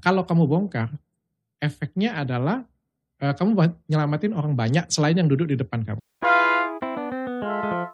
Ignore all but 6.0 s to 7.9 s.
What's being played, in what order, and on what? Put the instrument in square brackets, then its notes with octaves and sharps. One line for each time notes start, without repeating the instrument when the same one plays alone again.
[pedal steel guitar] E4 G#4 [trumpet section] F4 B4 F5
[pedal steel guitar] C4 E4
B3 D4
C4
B3
[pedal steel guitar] G#3 [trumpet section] F4 A4 E5
[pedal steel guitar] G#3
F3